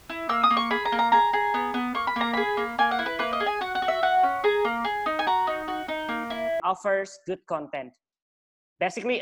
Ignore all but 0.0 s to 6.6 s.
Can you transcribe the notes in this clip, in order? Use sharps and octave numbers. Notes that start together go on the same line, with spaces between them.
E4
A#3 E6
D#6
A#3
C#6
G#4 B5
A#5
A#3
A#5
G#4 A#5
G#4
B3
B3
A#3 C#6
B5
A#3 A#5
G#4 B5
A#3
A#3 G#5
F#5
E4
B4
A#3 B4
D#5
G#4
G#5
F#4 F#5
F#5
F#4
E5
F#4 F#5
C#4
G#4 A#5
A#3
G#4
D#4
G#5
F#4 A#5
D#4
F#4
D#4
A#3
E4